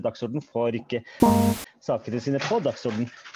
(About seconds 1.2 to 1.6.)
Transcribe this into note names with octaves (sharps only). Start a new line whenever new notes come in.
G2 G#3 A#3